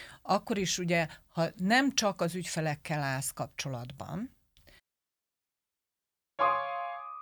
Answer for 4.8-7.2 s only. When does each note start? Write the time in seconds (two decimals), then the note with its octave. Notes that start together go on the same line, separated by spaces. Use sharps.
6.39 C#5 F5 G#5 C6 D6 D#6